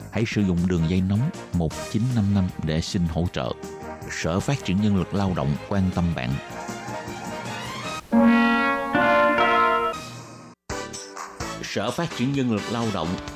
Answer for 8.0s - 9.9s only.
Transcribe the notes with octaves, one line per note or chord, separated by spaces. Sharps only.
A#3 C#4
D4 F4
F4 A#4 E5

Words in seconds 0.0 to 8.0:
hãy sử dụng đường dây nóng 1955 để xin hỗ trợ. Sở Phát triển Nhân lực Lao động quan tâm bạn